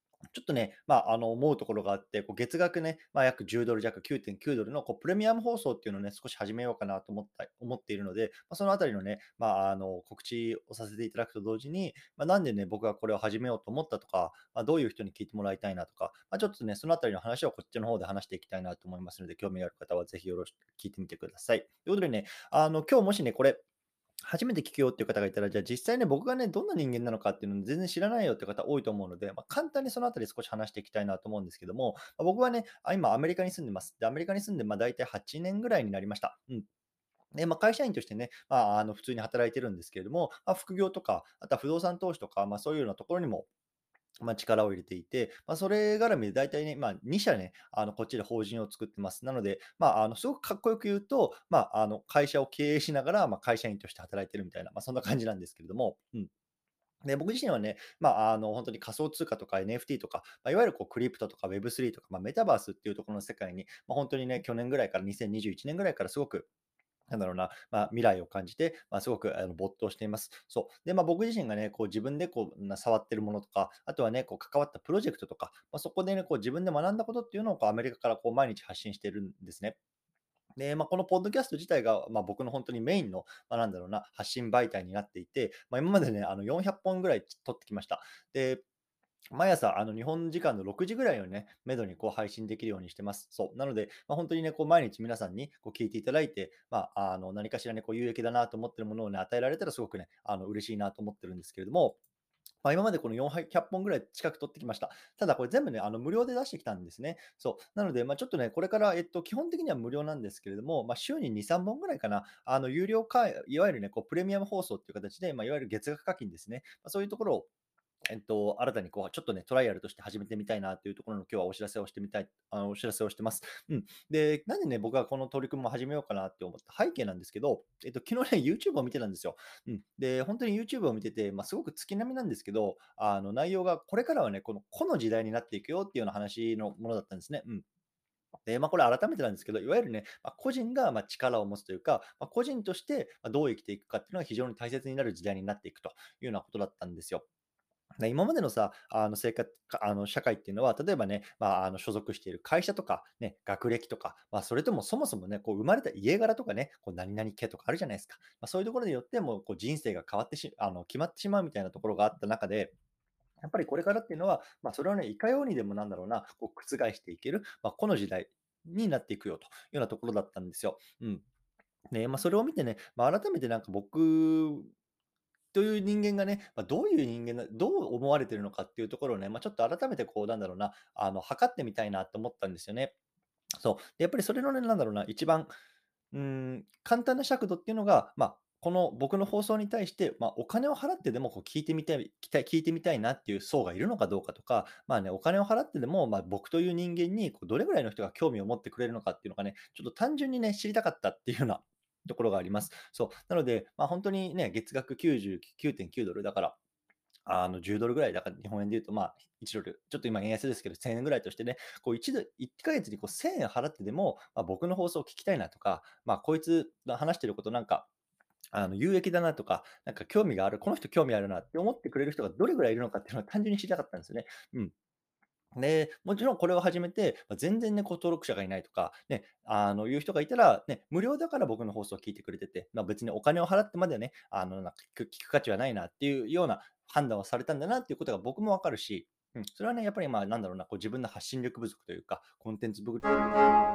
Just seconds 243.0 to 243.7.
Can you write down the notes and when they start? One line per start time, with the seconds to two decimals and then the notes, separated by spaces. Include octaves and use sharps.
243.04 G#3 C#4 G#4
243.33 G#3 C#4 G#4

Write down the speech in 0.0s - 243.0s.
ちょっとね、まあ、あの、思うところがあって、こう月額ね、まあ、約10ドル弱、9.9ドルのこうプレミアム放送っていうのをね、少し始めようかなと思った思っているので、まあ、そのあたりのね、まあ、あの、告知をさせていただくと同時に、まあ、なんでね、僕がこれを始めようと思ったとか、まあ、どういう人に聞いてもらいたいなとか、まあ、ちょっとね、そのあたりの話をこっちの方で話していきたいなと思いますので、興味がある方はぜひよろしく聞いてみてください。ということでね、あの、今日もしね、これ、初めて聞くよっていう方がいたら、じゃあ実際ね、僕がね、どんな人間なのかっていうのを全然知らないよって方多いと思うので、まあ、簡単にそのあたり少し話していきたいなと思うんですけども、まあ僕はね、今アメリカに住んでます。で、アメリカに住んで、まあ大体8年ぐらいになりました。うん。で、まあ、会社員としてね、まあ、あの普通に働いてるんですけれども、まあ、副業とか、あとは不動産投資とか、まあ、そういうようなところにも、まあ、力を入れていて、まあ、それ絡みで大体ね、まあ、2社ね、あのこっちで法人を作ってます。なので、まあ、あのすごくかっこよく言うと、まあ、あの会社を経営しながら、まあ、会社員として働いてるみたいな、まあ、そんな感じなんですけれども、うん。で僕自身はね、まあ、あの本当に仮想通貨とか NFT とか、まあ、いわゆるこうクリプトとか Web3 とか、まあ、メタバースっていうところの世界に、まあ、本当にね、去年ぐらいから2021年ぐらいからすごく なんだろうな、まあ、未来を感じて、まあ、すごくあの没頭しています。そう。で、まあ、僕自身がね、こう自分でこう触ってるものとか、あとはね、こう関わったプロジェクトとか、まあ、そこでね、こう自分で学んだことっていうのをこうアメリカからこう毎日発信してるんですね。で、まあ、このポッドキャスト自体が、まあ、僕の本当にメインの、まあ、なんだろうな、発信媒体になっていて、まあ、今までね、あの400本ぐらい撮ってきました。で、毎朝、あの日本時間の6時ぐらいをね、めどにこう配信できるようにしてます。そう。なので、まあ、本当にね、こう毎日皆さんにこう聞いていただいて、まあ、あの何かしらね、こう有益だなと思ってるものをね、与えられたらすごくね、あの嬉しいなと思ってるんですけれども、まあ、今までこの400本ぐらい近く取ってきました。ただこれ全部ね、あの無料で出してきたんですね。そう。なので、まあ、ちょっとね、これから、えっと、基本的には無料なんですけれども、まあ、週に2、3本ぐらいかな、あの有料か、いわゆるね、こうプレミアム放送っていう形で、まあ、いわゆる月額課金ですね。まあ、そういうところをえっと、新たにこう、ちょっとね、トライアルとして始めてみたいなというところの今日はお知らせをしてみたい、あのお知らせをしてます。うん。で、なんでね、僕がこの取り組みを始めようかなって思った背景なんですけど、えっと、昨日ね、YouTube を見てたんですよ。うん。で、本当に YouTube を見てて、まあ、すごく月並みなんですけど、あの、内容がこれからはね、この個の時代になっていくよっていうような話のものだったんですね。うん。で、まあ、これ改めてなんですけど、いわゆるね、まあ、個人がまあ力を持つというか、まあ、個人としてどう生きていくかっていうのが非常に大切になる時代になっていくというようなことだったんですよ。で今までのさ、あの生活、あの社会っていうのは、例えばね、まあ、あの所属している会社とか、ね、学歴とか、まあ、それともそもそもね、こう生まれた家柄とかね、こう何々系とかあるじゃないですか。まあ、そういうところによってもこう人生が変わってしあの決まってしまうみたいなところがあった中で、やっぱりこれからっていうのは、まあ、それをね、いかようにでもなんだろうな、こう覆していける、まあ、この時代になっていくよというようなところだったんですよ。うんねまあ、それを見てね、まあ、改めてなんか僕という人間がね、まあ、どういう人間どう思われてるのかっていうところをね、まあ、ちょっと改めてこう、なんだろうな、あの、測ってみたいなと思ったんですよね。そう。で、やっぱりそれのね、なんだろうな、一番、うん、簡単な尺度っていうのが、まあ、この僕の放送に対して、まあ、お金を払ってでもこう聞いてみたい、きたい聞いてみたいなっていう層がいるのかどうかとか、まあね、お金を払ってでも、まあ、僕という人間にこうどれぐらいの人が興味を持ってくれるのかっていうのがね、ちょっと単純にね、知りたかったっていうようなところがあります。そう。なので、まあ、本当にね、月額99.9ドルだから、あの10ドルぐらいだから、日本円で言うと、まあ、1ドル、ちょっと今円安ですけど、1000円ぐらいとしてね、こう 1, ド1ヶ月にこう1000円払ってでも、まあ、僕の放送を聞きたいなとか、まあ、こいつが話してることなんか、あの有益だなとか、なんか興味がある、この人興味あるなって思ってくれる人がどれぐらいいるのかっていうのは単純に知りたかったんですよね。うん。で、もちろんこれを始めて、ま、全然ね、こう登録者がいないとか、ね、あの、いう人がいたら、ね、無料だから僕の放送を聞いてくれてて、ま、別にお金を払ってまでね、あの、なんか聞く聞く価値はないなっていうような判断をされたんだなっていうことが僕もわかるし、うん、それはね、やっぱりまあ、なんだろうな、こう自分の発信力不足というか、コンテンツ